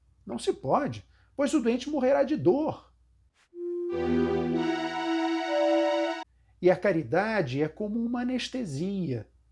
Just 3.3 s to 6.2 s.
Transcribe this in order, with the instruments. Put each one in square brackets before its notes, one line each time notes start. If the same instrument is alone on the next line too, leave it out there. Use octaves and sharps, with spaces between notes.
[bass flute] F4
[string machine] E2 B3 G4
E4 F#5 A#5
[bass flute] D5